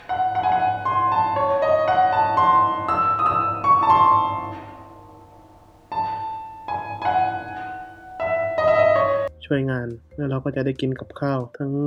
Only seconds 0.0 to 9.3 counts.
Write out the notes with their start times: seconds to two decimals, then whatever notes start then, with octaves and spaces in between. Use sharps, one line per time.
0.09 F#5
0.35 F#5
0.43 G#5
0.52 F#5
0.85 C6
1.12 A5
1.36 C#5
1.62 D#5
1.88 F#5
2.13 A5
2.37 C6
2.88 E6
3.19 D#6
3.26 E6
3.64 C#6
3.83 A5
3.90 C6
5.92 A5
6.68 G#5
7.02 G#5
7.05 F#5
8.20 E5
8.58 D#5
8.68 E5
8.79 D#5
8.96 C#5